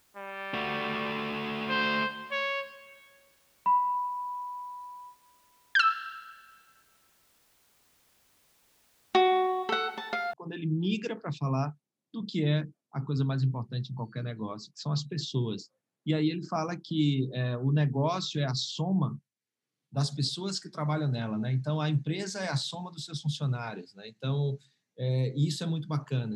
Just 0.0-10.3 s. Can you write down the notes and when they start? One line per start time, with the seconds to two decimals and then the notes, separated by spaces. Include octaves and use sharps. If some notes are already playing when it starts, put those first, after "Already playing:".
0.17 G3
0.54 A3 F#4
1.69 C5
2.31 C#5
3.66 B5
5.75 E6 G6
9.15 F#4
9.69 A4 F#5
9.98 A5
10.13 F5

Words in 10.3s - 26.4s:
quando ele migra para falar do que é a coisa mais importante em qualquer negócio, que são as pessoas. E aí ele fala que é, o negócio é a soma das pessoas que trabalham nela, né? Então a empresa é a soma dos seus funcionários, né? Então é, isso é muito bacana.